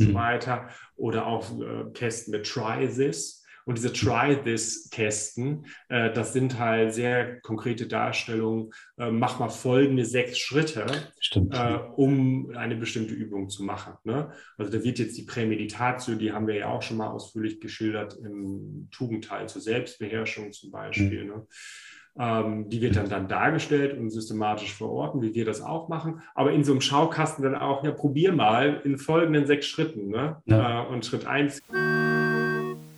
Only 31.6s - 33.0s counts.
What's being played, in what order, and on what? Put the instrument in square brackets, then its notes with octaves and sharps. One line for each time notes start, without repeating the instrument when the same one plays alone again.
[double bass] D#3 [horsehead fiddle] A#3 [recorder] F#4 [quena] G6